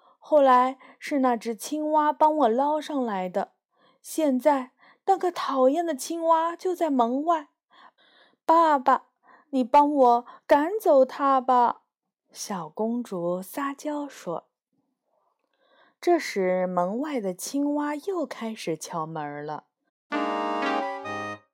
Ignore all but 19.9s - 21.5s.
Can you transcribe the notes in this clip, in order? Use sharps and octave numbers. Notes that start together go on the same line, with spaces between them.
G#3 A#3 D4 D#4
C#4 G4
B5
G#2 D#5 D#6